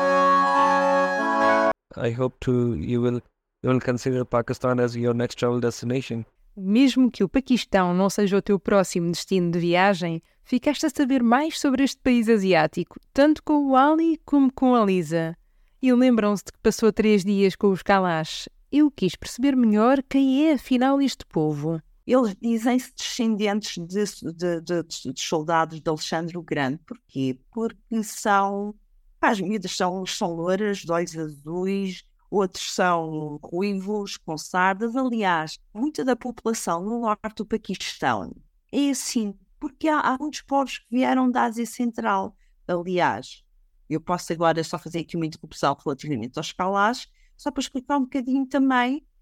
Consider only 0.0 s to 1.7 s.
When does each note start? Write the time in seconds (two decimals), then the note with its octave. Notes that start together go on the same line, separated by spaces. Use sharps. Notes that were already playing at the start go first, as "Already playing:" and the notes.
Already playing: F#3 C#4 F#4 G#5
0.46 B5
0.54 F#3 C#4 F#4 A5
0.70 G#5
0.80 A5
0.92 G#5
1.17 A3 C#4 E4
1.40 G#5
1.48 F#5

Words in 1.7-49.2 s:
I hope to you will you will consider Pakistan as your next travel destination. Mesmo que o Paquistão não seja o teu próximo destino de viagem, ficaste a saber mais sobre este país asiático, tanto com o Ali como com a Lisa. E lembram-se de que passou três dias com os Kalash. Eu quis perceber melhor quem é afinal este povo. Eles dizem-se descendentes de, de, de, de, soldados de Alexandre o Grande. Porquê? Porque são. As miúdas são, são louras, olhos azuis, outros são ruivos, com sardas. Aliás, muita da população no norte do Paquistão é assim, porque há, há muitos povos que vieram da Ásia Central. Aliás, eu posso agora só fazer aqui uma interrupção relativamente aos calás, só para explicar um bocadinho também.